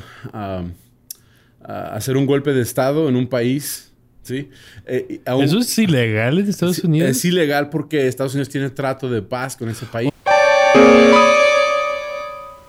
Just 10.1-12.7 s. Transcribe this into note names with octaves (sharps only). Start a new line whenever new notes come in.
C#5 D5 G5 A5
A#3 C4 G#4
B5 D#6